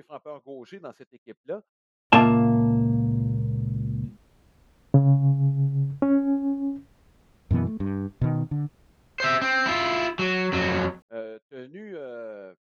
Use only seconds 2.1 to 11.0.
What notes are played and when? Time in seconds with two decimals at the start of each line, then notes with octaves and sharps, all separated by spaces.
2.13 C#2 A#2 A#3 F4 E5 A5
4.94 C#3
6.02 C#4
7.51 F#2 B2 E3 B3
7.67 A3
7.80 G2
8.21 B2 D#3
8.51 D3
9.20 C5 E5
9.42 C4
9.66 E4 F4
10.19 F#3
10.53 F2 F#3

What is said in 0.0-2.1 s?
frappeurs gauchers dans cette équipe-là.